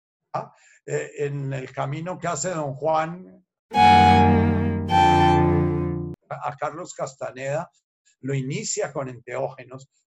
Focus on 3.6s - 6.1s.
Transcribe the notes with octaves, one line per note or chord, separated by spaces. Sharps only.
F#2 D#3 G3 A#3 F#5 G#5
F2 D3 F3 G5 A5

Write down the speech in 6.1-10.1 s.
a Carlos Castaneda, lo inicia con enteógenos,